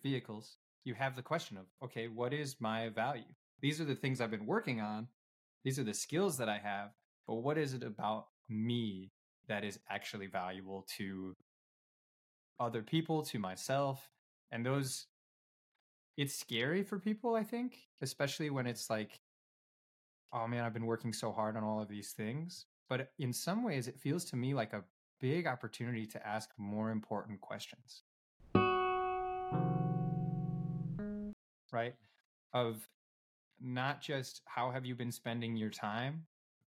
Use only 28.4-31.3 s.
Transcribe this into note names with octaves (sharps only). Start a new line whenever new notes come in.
F#4 D#6
C3 D#3 F3
G#3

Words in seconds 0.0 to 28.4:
vehicles, you have the question of, okay, what is my value? These are the things I've been working on. These are the skills that I have, but what is it about me that is actually valuable to other people, to myself? And those it's scary for people, I think, especially when it's like, oh man, I've been working so hard on all of these things. But in some ways, it feels to me like a big opportunity to ask more important questions,